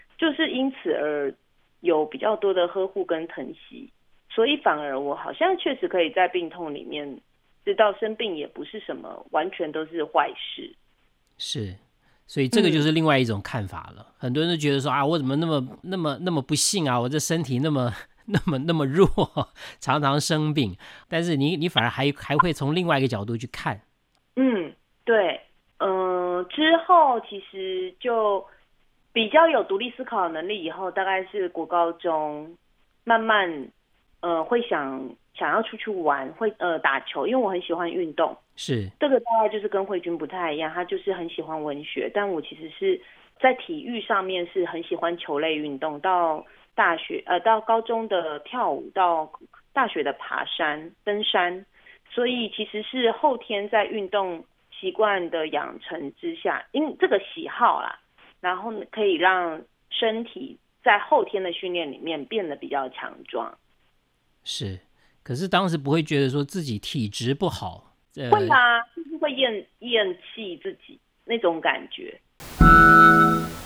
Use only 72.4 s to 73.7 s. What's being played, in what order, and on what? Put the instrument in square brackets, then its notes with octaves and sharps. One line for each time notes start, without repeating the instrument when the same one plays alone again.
[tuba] E2 [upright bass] A3 [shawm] F#5 [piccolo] E6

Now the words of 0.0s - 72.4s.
就是因此而有比较多的呵护跟疼惜，所以反而我好像确实可以在病痛里面知道生病也不是什么完全都是坏事。是，所以这个就是另外一种看法了。很多人都觉得说啊，我怎么那么那么那么不幸啊，我这身体那么那么那么弱，常常生病。但是你你反而还还会从另外一个角度去看。嗯，对。嗯，之后其实就比较有独立思考能力，以后大概是国高中，慢慢呃会想想要出去玩，会呃打球，因为我很喜欢运动。是这个大概就是跟慧君不太一样，他就是很喜欢文学，但我其实是在体育上面是很喜欢球类运动。到大学呃到高中的跳舞，到大学的爬山登山，所以其实是后天在运动。习惯的养成之下，因这个喜好啦，然后可以让身体在后天的训练里面变得比较强壮。是，可是当时不会觉得说自己体质不好，会啊，就是会厌厌弃自己那种感觉。